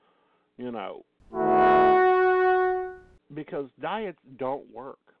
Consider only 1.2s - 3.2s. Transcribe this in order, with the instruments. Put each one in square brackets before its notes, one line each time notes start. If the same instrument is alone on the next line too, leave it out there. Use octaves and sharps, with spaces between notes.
[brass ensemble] E2 D#3 A3 E4 F#4